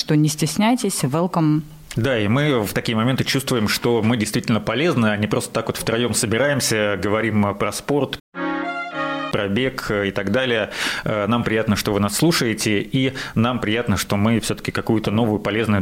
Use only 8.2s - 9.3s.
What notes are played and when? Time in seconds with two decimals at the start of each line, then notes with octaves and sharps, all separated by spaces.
8.36 F3 C#4 D#4
8.64 F5
8.92 D#3 C#4 D#5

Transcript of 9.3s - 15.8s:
про бег и так далее. Э, нам приятно, что вы нас слушаете, и нам приятно, что мы все-таки какую-то новую полезную